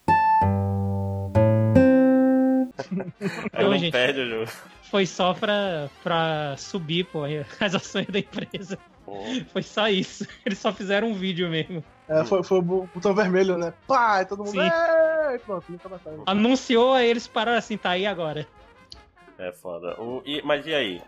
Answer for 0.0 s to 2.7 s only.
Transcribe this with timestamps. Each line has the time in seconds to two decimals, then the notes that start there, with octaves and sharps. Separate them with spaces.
0.08 A5
0.41 G2
1.35 A2
1.75 C4